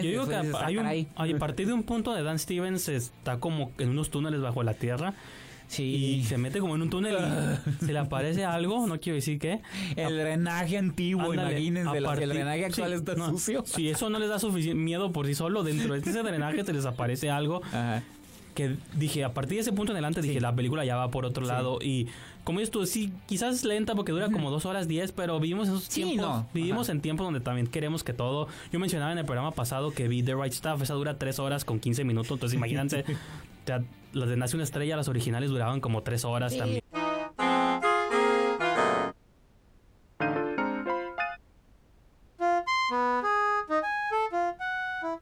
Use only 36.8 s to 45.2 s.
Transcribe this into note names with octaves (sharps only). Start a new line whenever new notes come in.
E3 D#4
F3 G#3 B3 C4
F4 G#4
A#3 C4 G#4
E3 F4
F#2 A#2 C#3 A3 B3 D#5
A1 D3 D#4 F5 G6 D#7
D4 F4 A4
G#3 C4 D4 A#5 F6 C#7
F4 C5 F5 B5
F5 G#5 D#6 F#6 A6 D#7
F4
C6
B3
G#4
D#4
G#5
A4
F4
F#5
E4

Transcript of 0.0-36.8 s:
Yo digo que dices, a, "Ah, hay un- caray". hay- a partir de un punto de Dan Stevens está como en unos túneles bajo la tierra Sí. y se mete como en un túnel y se le aparece algo, no quiero decir qué. El drenaje antiguo, Ándale, imagínense, a el partir- drenaje actual sí, está no, sucio. Si eso no les da suficiente miedo por sí solo, dentro de ese drenaje se les aparece algo Ajá. que dije, a partir de ese punto en adelante, dije, la película ya va por otro lado. Y como tú, sí, quizás es lenta porque dura como dos horas diez, pero vivimos esos Sí, tiempos. no. Vivimos Ajá. en tiempos donde también queremos que todo. Yo mencionaba en el programa pasado que vi The Right Stuff, esa dura tres horas con 15 minutos. Entonces, imagínense, o sea, las de Nace una estrella, las originales duraban como tres horas Sí, también.